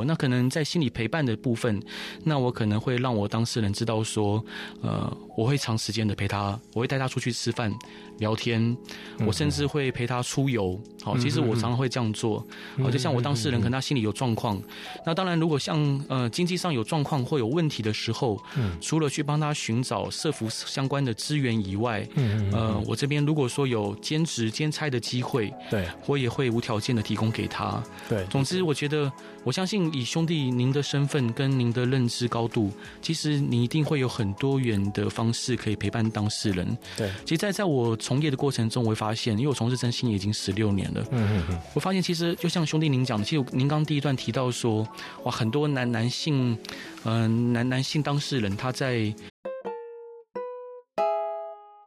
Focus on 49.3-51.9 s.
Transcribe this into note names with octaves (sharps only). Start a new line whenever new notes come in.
C5
A#4 A5
B4
G#4 E5